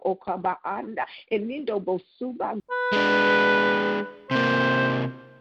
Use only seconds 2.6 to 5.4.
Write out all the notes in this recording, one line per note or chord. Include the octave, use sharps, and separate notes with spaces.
B4
G#3 D4
C3 A#3 C5